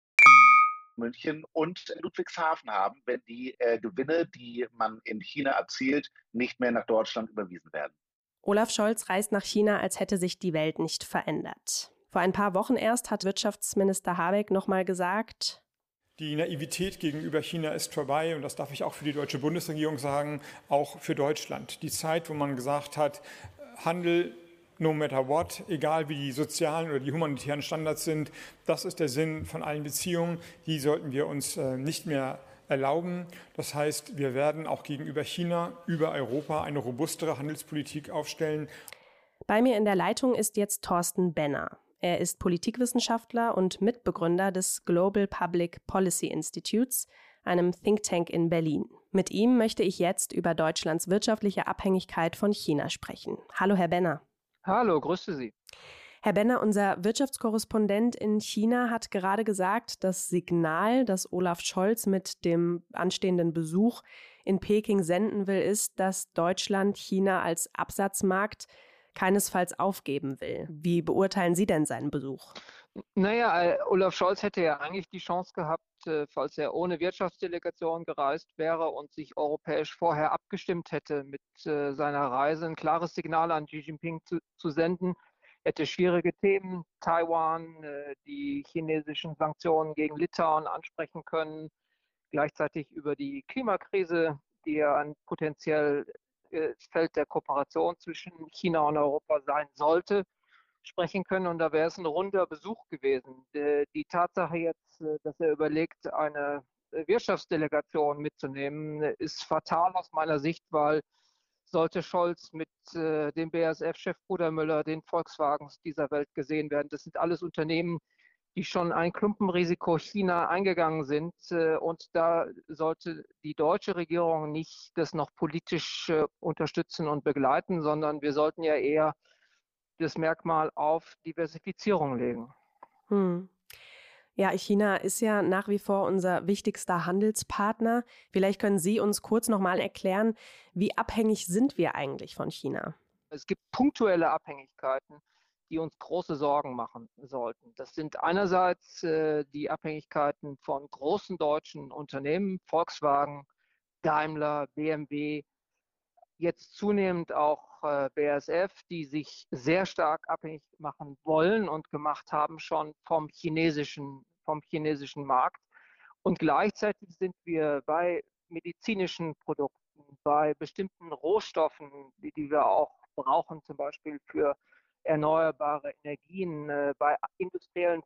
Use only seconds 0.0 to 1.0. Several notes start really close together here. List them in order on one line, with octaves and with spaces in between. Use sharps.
D7 C#7 D#6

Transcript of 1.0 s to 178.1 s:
München und Ludwigshafen haben, wenn die äh, Gewinne, die man in China erzielt, nicht mehr nach Deutschland überwiesen werden. Olaf Scholz reist nach China, als hätte sich die Welt nicht verändert. Vor ein paar Wochen erst hat Wirtschaftsminister Habeck nochmal gesagt, die Naivität gegenüber China ist vorbei und das darf ich auch für die deutsche Bundesregierung sagen, auch für Deutschland. Die Zeit, wo man gesagt hat, Handel no matter what, egal wie die sozialen oder die humanitären Standards sind. Das ist der Sinn von allen Beziehungen. Die sollten wir uns äh, nicht mehr erlauben. Das heißt, wir werden auch gegenüber China, über Europa eine robustere Handelspolitik aufstellen. Bei mir in der Leitung ist jetzt Thorsten Benner. Er ist Politikwissenschaftler und Mitbegründer des Global Public Policy Institutes, einem Think Tank in Berlin. Mit ihm möchte ich jetzt über Deutschlands wirtschaftliche Abhängigkeit von China sprechen. Hallo, Herr Benner. Hallo, grüße Sie. Herr Benner, unser Wirtschaftskorrespondent in China hat gerade gesagt, das Signal, das Olaf Scholz mit dem anstehenden Besuch in Peking senden will, ist, dass Deutschland China als Absatzmarkt keinesfalls aufgeben will. Wie beurteilen Sie denn seinen Besuch? Naja, äh, Olaf Scholz hätte ja eigentlich die Chance gehabt, falls er ohne Wirtschaftsdelegation gereist wäre und sich europäisch vorher abgestimmt hätte, mit äh, seiner Reise ein klares Signal an Xi Jinping zu, zu senden, hätte schwierige Themen, Taiwan, äh, die chinesischen Sanktionen gegen Litauen ansprechen können, gleichzeitig über die Klimakrise, die ja ein potenziell äh, Feld der Kooperation zwischen China und Europa sein sollte, sprechen können. Und da wäre es ein runder Besuch gewesen. Die Tatsache jetzt, äh, dass er überlegt, eine Wirtschaftsdelegation mitzunehmen, ist fatal aus meiner Sicht, weil sollte Scholz mit äh, dem BASF-Chef Brudermüller, den Volkswagens dieser Welt gesehen werden. Das sind alles Unternehmen, die schon ein Klumpenrisiko China eingegangen sind. Äh, und da sollte die deutsche Regierung nicht das noch politisch äh, unterstützen und begleiten, sondern wir sollten ja eher das Merkmal auf Diversifizierung legen. Hm. Ja, China ist ja nach wie vor unser wichtigster Handelspartner. Vielleicht können Sie uns kurz nochmal erklären, wie abhängig sind wir eigentlich von China? Es gibt punktuelle Abhängigkeiten, die uns große Sorgen machen sollten. Das sind einerseits äh, die Abhängigkeiten von großen deutschen Unternehmen, Volkswagen, Daimler, BMW, jetzt zunehmend auch äh, BASF, die sich sehr stark abhängig machen wollen und gemacht haben schon vom chinesischen, vom chinesischen Markt. Und gleichzeitig sind wir bei medizinischen Produkten, bei bestimmten Rohstoffen, die, die wir auch brauchen, zum Beispiel für erneuerbare Energien, äh, bei industriellen